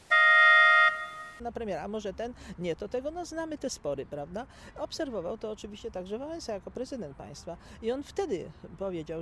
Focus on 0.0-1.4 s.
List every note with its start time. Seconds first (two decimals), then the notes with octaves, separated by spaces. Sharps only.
0.11 D#5 F5